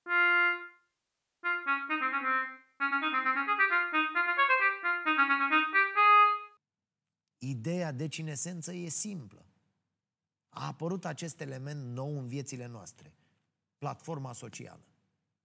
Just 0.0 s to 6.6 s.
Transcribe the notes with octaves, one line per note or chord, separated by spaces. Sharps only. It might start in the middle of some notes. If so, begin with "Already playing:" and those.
F4
F4
C#4
D#4
C4
C#4
C4
C#4
C#4
D#4
C4
C4
C#4
G#4
G4
F4
D#4
F4
F4
C#5
C5
G4
F4
D#4
C#4
C#4
C#4
D#4
G4
G#4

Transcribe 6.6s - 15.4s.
Ideea, deci, în esență, e simplă. A apărut acest element nou în viețile noastre, platforma socială.